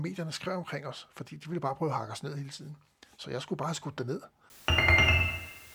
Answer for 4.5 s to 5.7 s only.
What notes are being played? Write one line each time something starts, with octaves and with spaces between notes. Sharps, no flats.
F7
C7
C7
F7
E7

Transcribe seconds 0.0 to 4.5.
medierne skrev omkring os, fordi de ville bare prøve at hakke os ned hele tiden. Så jeg skulle bare have skudt det ned.